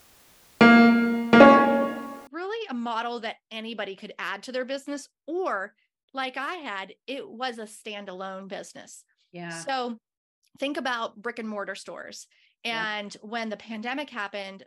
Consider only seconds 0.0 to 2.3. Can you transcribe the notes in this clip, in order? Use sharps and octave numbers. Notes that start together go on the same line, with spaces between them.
A#3
A#3
C#4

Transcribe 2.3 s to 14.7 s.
really a model that anybody could add to their business or like I had, it was a standalone business. Yeah. So think about brick and mortar stores. And yeah. when the pandemic happened,